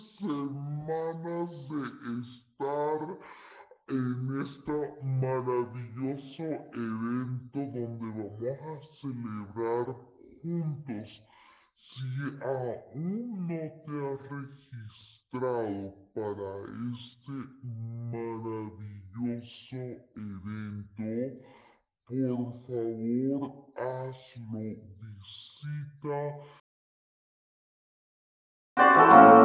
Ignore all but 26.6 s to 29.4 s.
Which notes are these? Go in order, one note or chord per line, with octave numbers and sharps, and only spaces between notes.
F#4 G4 C5 D5
E3 F#4 A4
A2 A#3 C#4 C#6